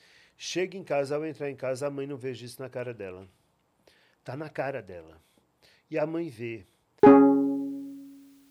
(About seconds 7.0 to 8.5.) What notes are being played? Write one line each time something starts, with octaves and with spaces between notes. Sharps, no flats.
C#4 G#4